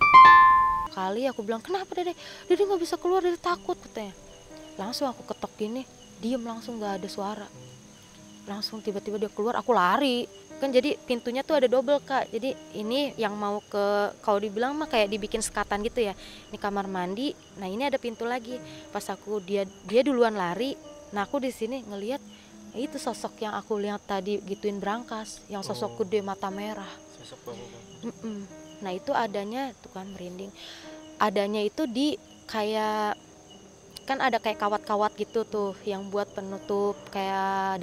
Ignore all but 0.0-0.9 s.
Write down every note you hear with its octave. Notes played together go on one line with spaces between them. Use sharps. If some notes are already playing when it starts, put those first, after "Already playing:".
D6
C6
A5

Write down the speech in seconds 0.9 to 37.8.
kali aku bilang kenapa dede? Dede nggak bisa keluar dede takut katanya. Langsung aku ketok gini diem langsung nggak ada suara. Langsung tiba-tiba dia keluar aku lari. Kan jadi pintunya tuh ada double kak. Jadi ini yang mau ke kalau dibilang mah kayak dibikin sekatan gitu ya. Ini kamar mandi nah ini ada pintu lagi. Pas aku dia dia duluan lari nah aku di sini ngelihat itu sosok yang aku lihat tadi gituin berangkas yang sosok oh. gede mata merah. Sosok mm -mm. nah itu adanya tuh kan merinding. Adanya itu di kayak kan ada kayak kawat-kawat gitu tuh yang buat penutup kayak